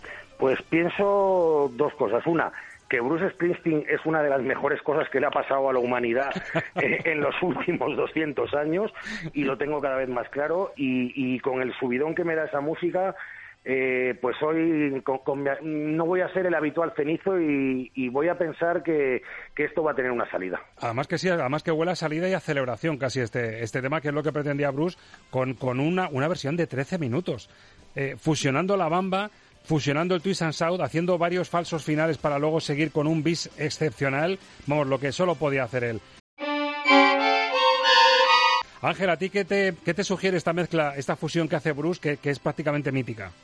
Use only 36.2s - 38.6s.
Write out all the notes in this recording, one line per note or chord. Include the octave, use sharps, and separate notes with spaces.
D4
C#4 G4 C6 D7
A4 F5 G5
C5 A#5 C#6
B4 C5 A#5 F#6 G#6 A6
A#5 B5 C#6 D#6